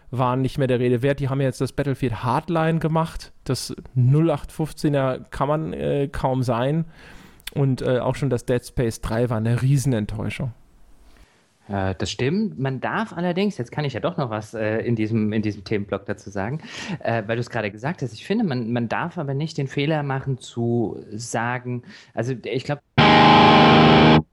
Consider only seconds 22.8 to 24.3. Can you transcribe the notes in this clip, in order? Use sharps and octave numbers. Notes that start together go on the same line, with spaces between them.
D#2 G#3